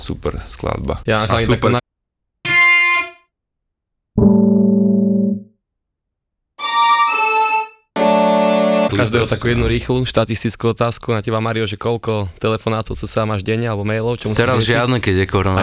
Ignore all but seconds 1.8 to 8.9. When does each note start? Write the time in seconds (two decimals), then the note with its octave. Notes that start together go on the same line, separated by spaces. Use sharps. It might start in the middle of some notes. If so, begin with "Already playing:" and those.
2.45 F4
4.17 A2 G3 A3
6.61 A#5 D6
7.09 A4 E6
7.96 F#3 A3 D4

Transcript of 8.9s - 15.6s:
každého takú jednu no. rýchlu štatistickú otázku na teba, Mario, že koľko telefonátov, co sa máš denne, alebo mailov, čo musíš Teraz žiadne, keď je korona.